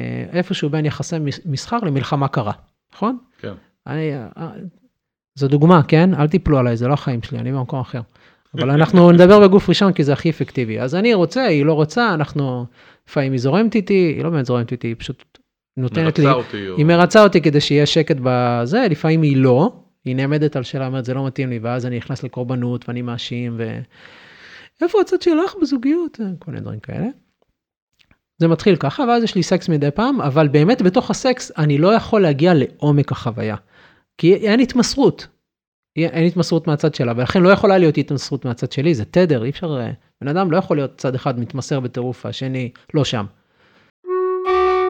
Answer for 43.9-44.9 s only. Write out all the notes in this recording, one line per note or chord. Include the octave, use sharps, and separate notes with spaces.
F#4
F#4 D6